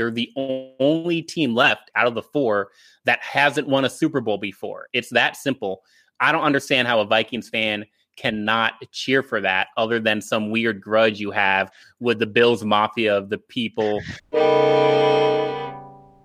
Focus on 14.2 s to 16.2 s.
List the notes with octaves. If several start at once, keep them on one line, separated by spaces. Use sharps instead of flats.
C#3 G3 B3 D#4 A4 A#4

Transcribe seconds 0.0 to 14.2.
They're the only team left out of the four that hasn't won a Super Bowl before. It's that simple. I don't understand how a Vikings fan cannot cheer for that other than some weird grudge you have with the Bills Mafia of the people